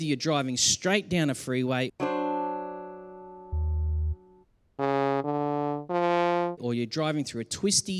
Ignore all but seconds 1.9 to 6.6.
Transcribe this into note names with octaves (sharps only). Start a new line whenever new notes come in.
F#3 D4 C5
D#2
C#3
D3
F3